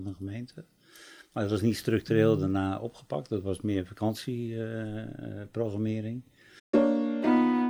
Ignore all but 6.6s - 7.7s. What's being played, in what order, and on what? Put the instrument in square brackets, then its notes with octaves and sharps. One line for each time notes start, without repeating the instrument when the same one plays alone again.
[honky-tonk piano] A#3 D4 C#5
[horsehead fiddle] B3 [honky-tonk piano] D#4 F4